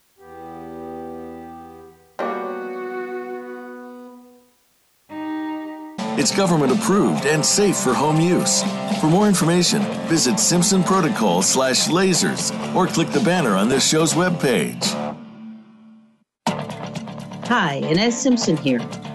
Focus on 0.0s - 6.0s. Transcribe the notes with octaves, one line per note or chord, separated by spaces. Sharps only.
E2 B3 G4
G3 A#3 B3 F#4 C#5 A5 D6
D#4 G4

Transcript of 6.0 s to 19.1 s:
It's government approved and safe for home use. For more information, visit Simpson Protocol slash lasers or click the banner on this show's webpage. Hi, Ines Simpson here.